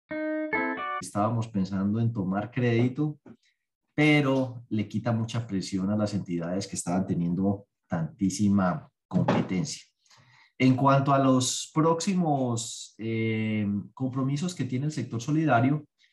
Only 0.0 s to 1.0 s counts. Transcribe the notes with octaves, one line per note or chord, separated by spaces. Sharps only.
D#4
C4 E4 A4
F#4 D5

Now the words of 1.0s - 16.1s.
estábamos pensando en tomar crédito, pero le quita mucha presión a las entidades que estaban teniendo tantísima competencia. En cuanto a los próximos eh, compromisos que tiene el sector solidario,